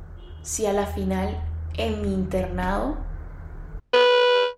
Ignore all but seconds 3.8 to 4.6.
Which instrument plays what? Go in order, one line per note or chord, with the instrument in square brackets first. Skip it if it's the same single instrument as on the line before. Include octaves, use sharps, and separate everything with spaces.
[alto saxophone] B4